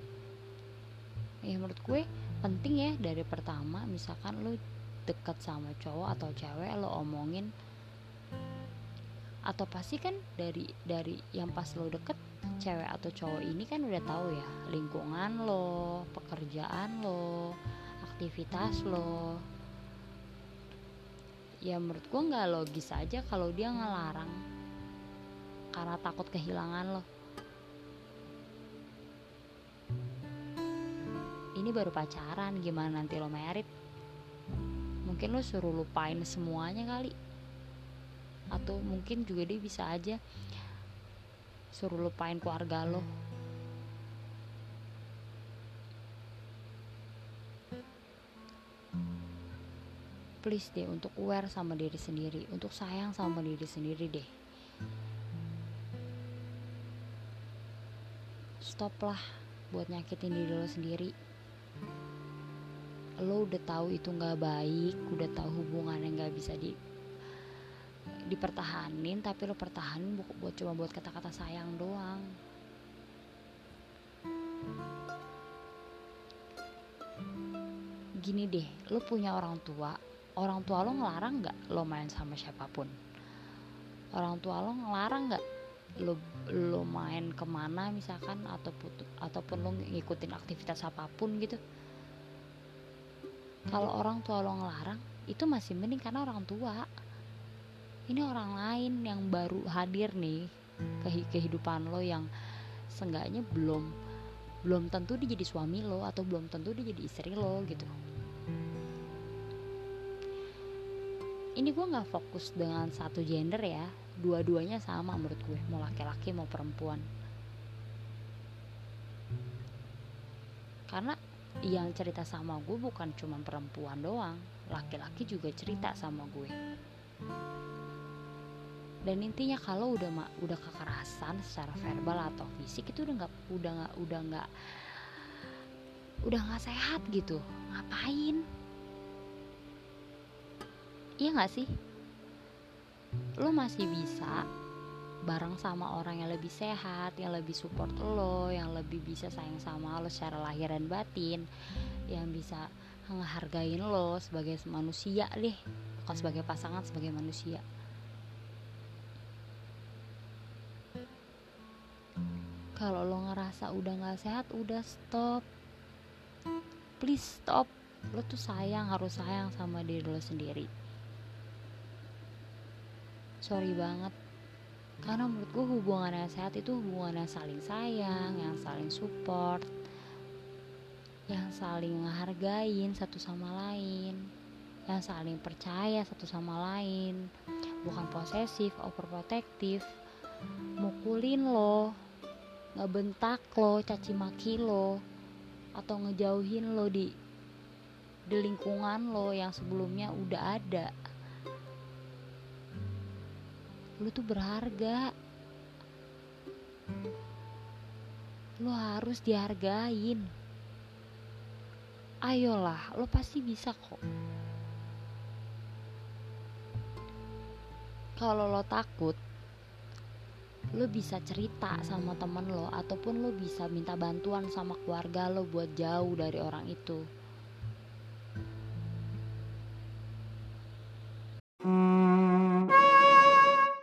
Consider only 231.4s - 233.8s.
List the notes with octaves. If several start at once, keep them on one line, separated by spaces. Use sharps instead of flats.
F#3
C#5